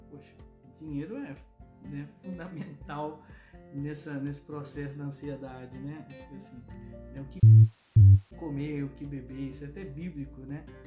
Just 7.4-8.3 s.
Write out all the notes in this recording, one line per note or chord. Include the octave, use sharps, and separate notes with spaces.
A2
A2
G2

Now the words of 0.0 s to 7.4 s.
Poxa, dinheiro é né, fundamental nessa, nesse processo da ansiedade, né? Tipo assim, né, o que